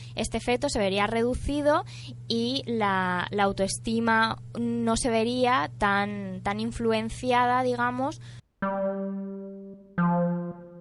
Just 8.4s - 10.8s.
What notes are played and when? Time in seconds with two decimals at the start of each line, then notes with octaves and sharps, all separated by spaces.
8.62 G3
9.98 F3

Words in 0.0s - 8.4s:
este efecto se vería reducido y la, la autoestima no se vería tan, tan influenciada, digamos,